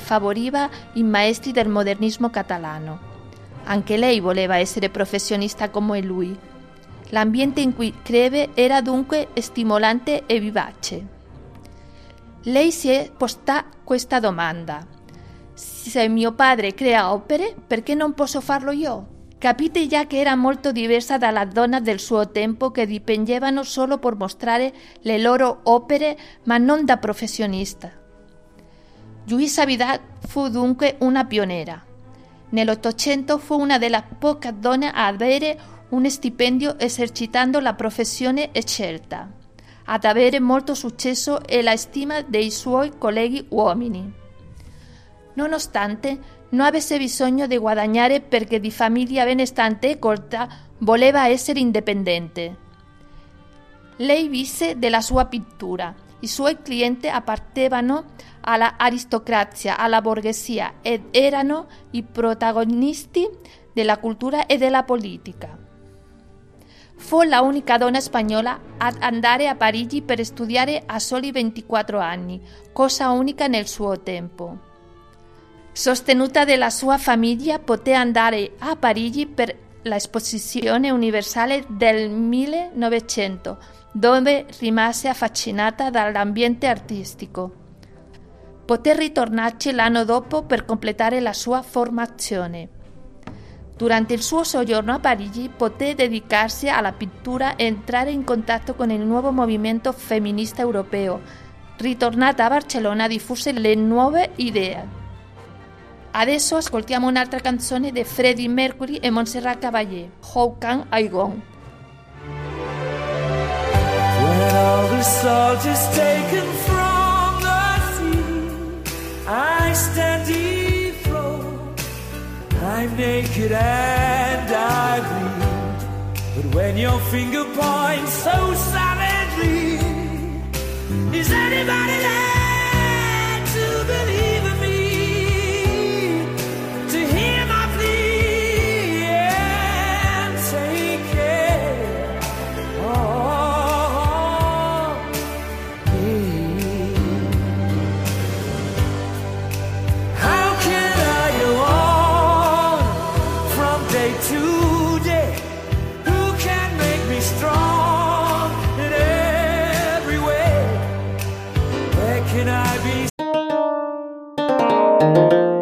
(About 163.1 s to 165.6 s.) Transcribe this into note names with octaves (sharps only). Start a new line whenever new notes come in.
D#4
D#4
D4
D4
C4
A#3
G#3
D#3
F3
F3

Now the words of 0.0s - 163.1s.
favoriva i maestri del modernismo catalano. Anche lei voleva essere professionista come lui. L'ambiente in cui creve era dunque stimolante e vivace. Lei posta questa domanda. Se mio padre crea opere, perché non posso farlo io? Capite già che era molto diversa dalla donna del suo tempo che dipingevano solo per mostrare le loro opere, ma non da professionista. Luisa Vidal fu dunque una pioniera. Nell'Ottocento fu una delle poche donne a avere un stipendio esercitando la professione scelta, ad avere molto successo e la stima dei suoi colleghi uomini. Nonostante non avesse bisogno di guadagnare perché di famiglia benestante e colta, voleva essere indipendente. Lei visse della sua pittura. I suoi clienti appartenevano alla aristocrazia, alla borghesia ed erano i protagonisti della cultura e della politica. Fu la unica donna spagnola ad andare a Parigi per studiare a soli 24 anni, cosa unica nel suo tempo. Sostenuta dalla sua famiglia, poté andare a Parigi per l'esposizione universale del 1900, dove rimase affascinata dall'ambiente artistico. Poté ritornarci l'anno dopo per completare la sua formazione. Durante il suo soggiorno a Parigi poté dedicarsi alla pittura e entrare in contatto con il nuovo movimento femminista europeo. Ritornata a Barcellona diffuse le nuove idee. Adesso ascoltiamo un'altra canzone di Freddie Mercury e Montserrat Caballé, How Can I Go? When all the salt is taken from the sea, I stand dethroned. I'm naked and I bleed. But when your finger points so savagely, is anybody there Be